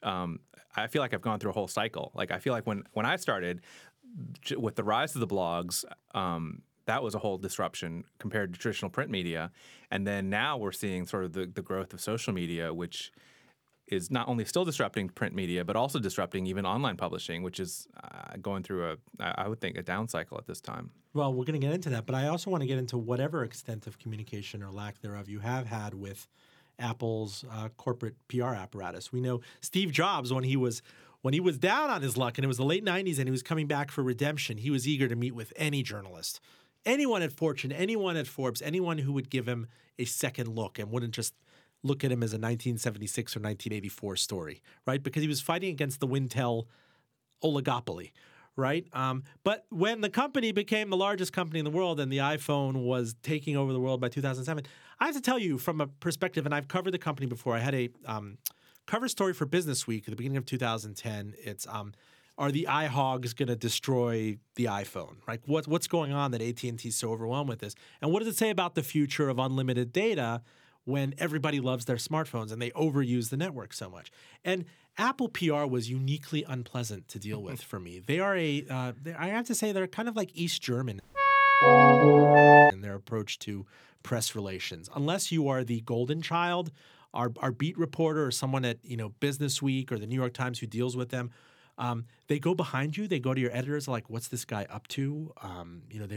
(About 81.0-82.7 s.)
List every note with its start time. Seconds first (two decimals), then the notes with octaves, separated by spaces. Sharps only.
81.17 C#5
81.62 C#3 B3
82.01 D3
82.35 A5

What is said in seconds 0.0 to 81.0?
Um, I feel like I've gone through a whole cycle. Like I feel like when, when I started with the rise of the blogs, um, that was a whole disruption compared to traditional print media. And then now we're seeing sort of the, the growth of social media, which is not only still disrupting print media, but also disrupting even online publishing, which is uh, going through a, I would think, a down cycle at this time. Well, we're going to get into that, but I also want to get into whatever extent of communication or lack thereof you have had with Apple's uh, corporate PR apparatus. We know Steve Jobs when he was when he was down on his luck and it was the late 90s and he was coming back for redemption, he was eager to meet with any journalist. Anyone at Fortune, anyone at Forbes, anyone who would give him a second look and wouldn't just look at him as a 1976 or 1984 story, right? Because he was fighting against the Wintel oligopoly, right? Um, but when the company became the largest company in the world and the iPhone was taking over the world by 2007, I have to tell you from a perspective, and I've covered the company before. I had a um, cover story for Business Week at the beginning of 2010. It's um, are the iHogs going to destroy the iPhone? Like what, what's going on that AT and T is so overwhelmed with this? And what does it say about the future of unlimited data? when everybody loves their smartphones and they overuse the network so much. And Apple PR was uniquely unpleasant to deal with for me. They are a, uh, they- I have to say, they're kind of like East German